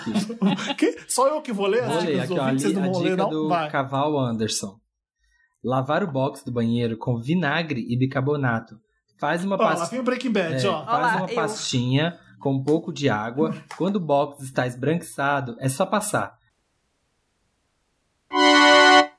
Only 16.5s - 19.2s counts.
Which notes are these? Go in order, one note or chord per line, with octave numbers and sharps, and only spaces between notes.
D4 F#4 F#5 B5 C6